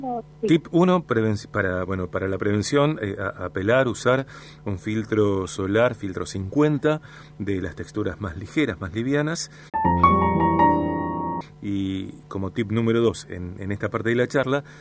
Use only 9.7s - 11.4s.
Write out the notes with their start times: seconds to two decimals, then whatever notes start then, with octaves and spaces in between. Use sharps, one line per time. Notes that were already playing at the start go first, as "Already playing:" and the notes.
9.74 A5
9.84 F2 A#5
10.03 C#6
10.09 G3
10.22 A#5
10.35 E3
10.40 A#5
10.59 D4 A#5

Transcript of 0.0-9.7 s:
tip 1 para, bueno, para la prevención, eh, apelar, usar un filtro solar, filtro 50, de las texturas más ligeras, más livianas.